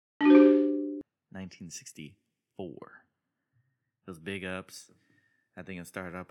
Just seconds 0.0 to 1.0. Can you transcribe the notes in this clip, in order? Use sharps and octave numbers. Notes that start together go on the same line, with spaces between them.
D4 F#4 G4 C5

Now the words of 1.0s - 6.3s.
1964. Those big ups. I think it started up